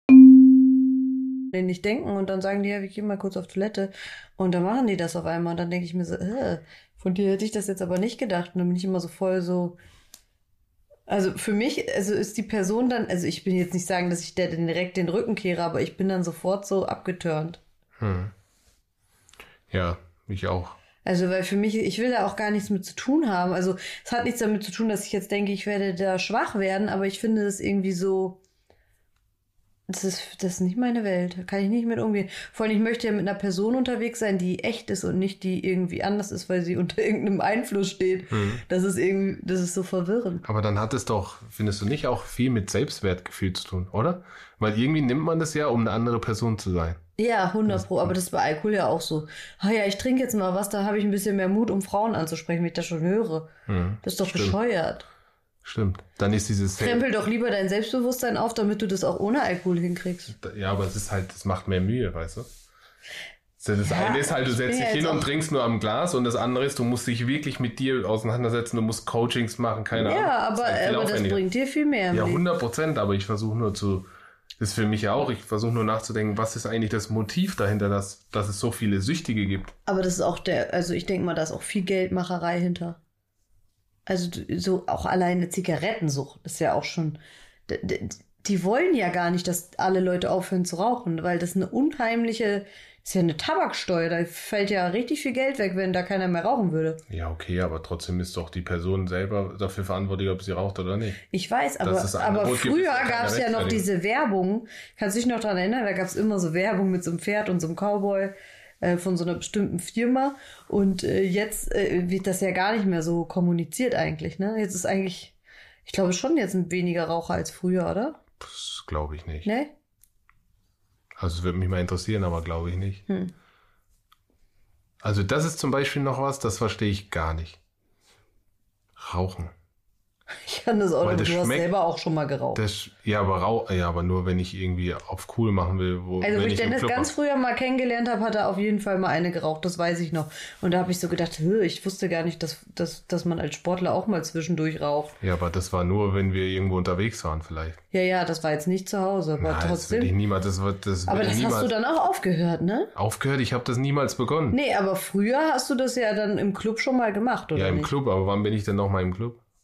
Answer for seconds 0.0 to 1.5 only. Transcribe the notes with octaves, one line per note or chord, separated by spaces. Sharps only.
C4